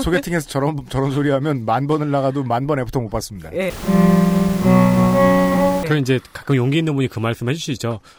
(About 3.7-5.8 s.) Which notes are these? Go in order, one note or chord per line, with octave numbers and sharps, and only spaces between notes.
F3 G3
B2 F#3
F#3 C#4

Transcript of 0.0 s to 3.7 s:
소개팅에서 저런 저런 소리 하면 만 번을 나가도 만 번 애프터 못 받습니다. 예.